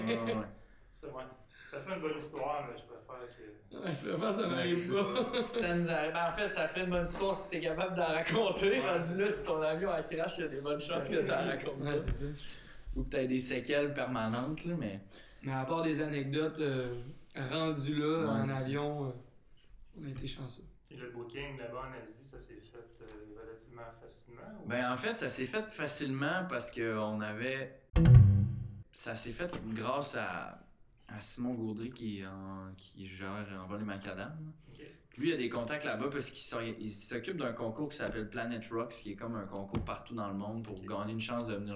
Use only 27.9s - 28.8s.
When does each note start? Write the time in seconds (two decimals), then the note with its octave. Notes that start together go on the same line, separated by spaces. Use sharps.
27.96 E3
28.05 B2
28.14 G2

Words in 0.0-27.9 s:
Ouais. C'est ouais. Ça fait une bonne histoire, mais je préfère que. Ouais, je préfère ça Ouais, m'arrive pas. ça nous arrive. Ben, en fait, ça fait une bonne histoire si t'es capable d'en raconter. Ouais. Rendu là, si ton avion a crash, il y a des bonnes chances que t'en racontes Ouais, pas. c'est ça. Ou que t'aies des séquelles permanentes, là, mais. Mais à part des anecdotes euh, rendues là, Ouais, en avion, euh, on a été chanceux. Et le booking là-bas en Asie, ça s'est fait euh, relativement facilement. ou- Ben en fait, ça s'est fait facilement parce que on avait.